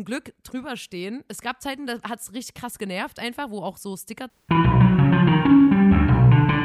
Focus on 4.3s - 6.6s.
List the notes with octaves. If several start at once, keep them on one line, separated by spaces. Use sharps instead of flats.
E3
B1
F#3
C#3
F3
D#3
C#4
G3
D2
B1
D3
D3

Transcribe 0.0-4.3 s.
Glück drüber stehen. Es gab Zeiten, da hat es richtig krass genervt, einfach, wo auch so Sticker